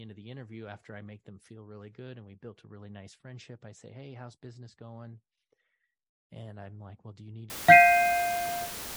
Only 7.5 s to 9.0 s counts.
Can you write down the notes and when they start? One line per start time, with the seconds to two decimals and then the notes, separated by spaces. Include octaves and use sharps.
7.68 F5 G6 C7 D#7